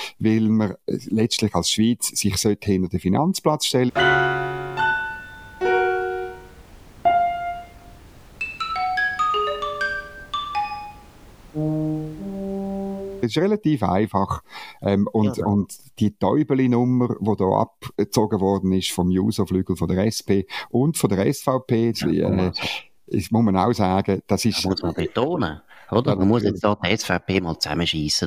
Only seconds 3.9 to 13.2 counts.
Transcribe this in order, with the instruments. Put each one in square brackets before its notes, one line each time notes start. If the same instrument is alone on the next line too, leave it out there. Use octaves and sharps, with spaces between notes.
[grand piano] C#3 F4 F#4 F#6 B6 F#7
A5 F#6
F#4 A#4
F5
[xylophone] E7
E6
F#5
G#6
D#6
G#4
D5
D6
G6
D6
G#5
[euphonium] D#3
G3